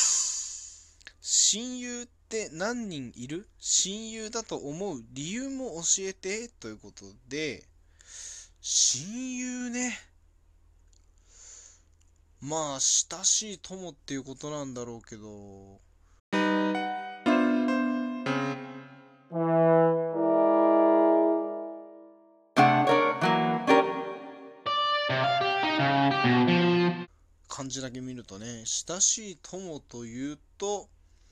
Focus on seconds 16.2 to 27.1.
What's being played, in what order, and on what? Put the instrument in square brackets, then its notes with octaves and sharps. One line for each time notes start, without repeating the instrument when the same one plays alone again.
[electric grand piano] G3 D#4 B4
F#5
[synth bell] B3 D4 E5 [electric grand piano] F4 C5
[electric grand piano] C5
C#3 C4
[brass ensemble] E3
G#3 E4 G#4 A#4 D5
[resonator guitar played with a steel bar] C3 A3 D4 G#4 F#5
D4 A#4 C#5
E3 F#3 A#3
C#4 D4 G4 A#4
[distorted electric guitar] D5
C3
F5
G4
D#4
C#3
G4
B2
F3